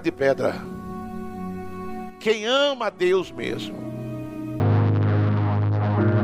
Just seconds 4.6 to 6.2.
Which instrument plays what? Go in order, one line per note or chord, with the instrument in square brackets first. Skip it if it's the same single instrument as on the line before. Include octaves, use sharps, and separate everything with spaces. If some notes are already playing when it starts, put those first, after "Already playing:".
Already playing: [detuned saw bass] G#2 [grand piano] C3 D#3 A#3 F4
[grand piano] A#2 G#3 D#4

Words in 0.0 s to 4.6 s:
de pedra. Quem ama a Deus mesmo,